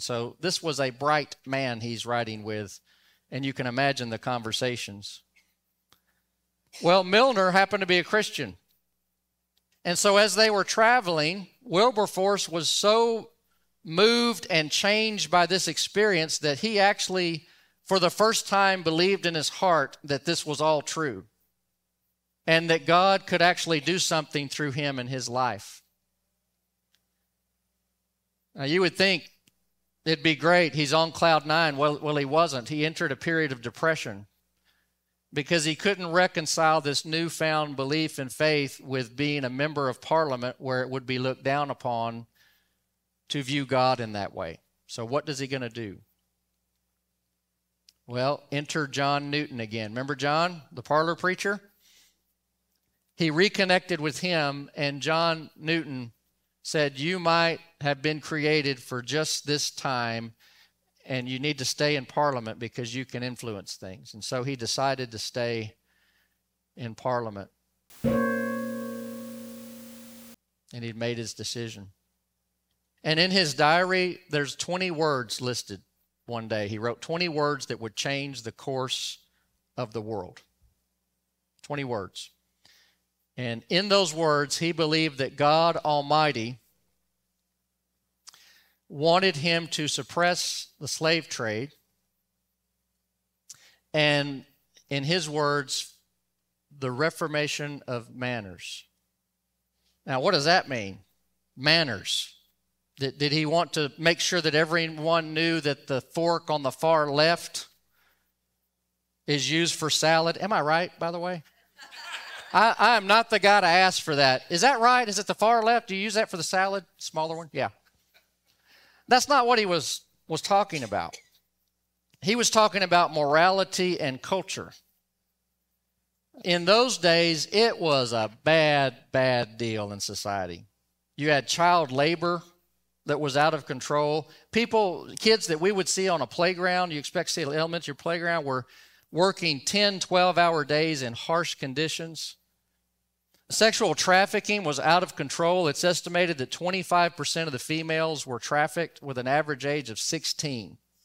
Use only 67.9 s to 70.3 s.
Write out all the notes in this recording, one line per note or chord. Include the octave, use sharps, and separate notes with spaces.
A#3 C5 C#5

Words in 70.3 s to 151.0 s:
and he'd made his decision. And in his diary, there's 20 words listed one day. He wrote 20 words that would change the course of the world. 20 words. And in those words, he believed that God Almighty wanted him to suppress the slave trade and, in his words, the reformation of manners. Now, what does that mean? Manners. Did, did he want to make sure that everyone knew that the fork on the far left is used for salad? Am I right, by the way? I, I am not the guy to ask for that. Is that right? Is it the far left? Do you use that for the salad? Smaller one? Yeah. That's not what he was, was talking about. He was talking about morality and culture. In those days, it was a bad, bad deal in society. You had child labor that was out of control. People, kids that we would see on a playground, you expect to see elementary playground, were working 10, 12 hour days in harsh conditions. Sexual trafficking was out of control. It's estimated that 25% of the females were trafficked with an average age of 16.